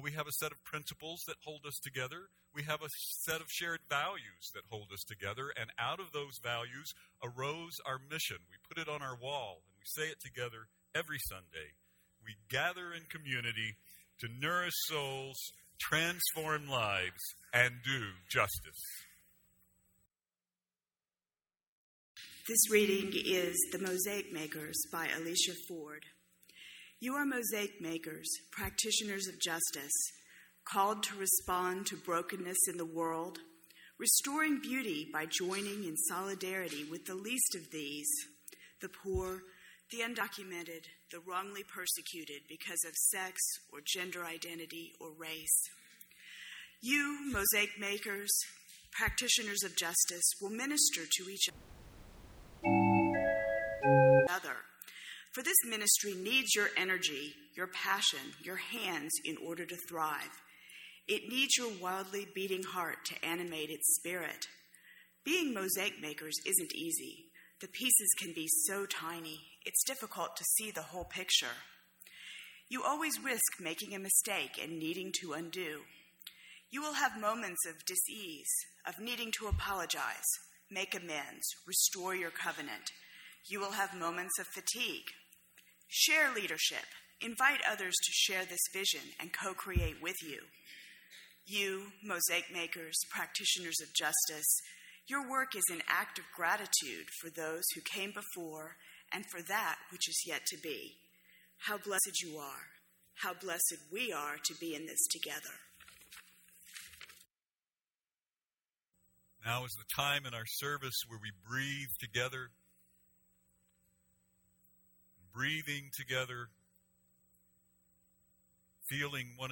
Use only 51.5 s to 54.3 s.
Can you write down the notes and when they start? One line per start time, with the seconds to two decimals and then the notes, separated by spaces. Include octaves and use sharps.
52.65 A2 G3 C#4 F#5 A5
53.14 C#5 E5
53.83 C#3 C#4 C5 G#5